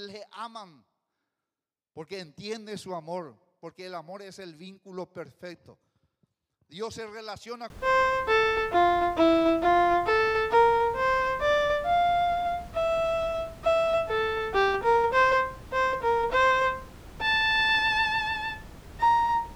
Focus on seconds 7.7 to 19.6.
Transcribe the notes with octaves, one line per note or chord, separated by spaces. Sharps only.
C5
A4
F4
E4
F4
A4
A#4
C5
D5
F5
E5
E5
A4
G4
A#4
C5
C5
A#4
C5
A5
A#5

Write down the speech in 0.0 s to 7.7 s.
le aman, porque entiende su amor, porque el amor es el vínculo perfecto. Dios se relaciona